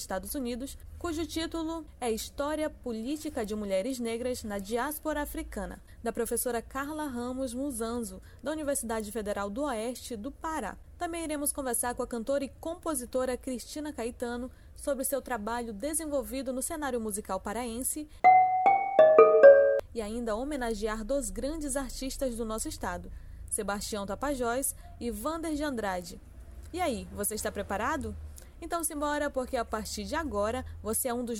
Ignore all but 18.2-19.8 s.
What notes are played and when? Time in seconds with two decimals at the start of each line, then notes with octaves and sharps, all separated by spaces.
18.24 F#5
18.66 G5
18.99 D#5
19.18 A4
19.43 C#5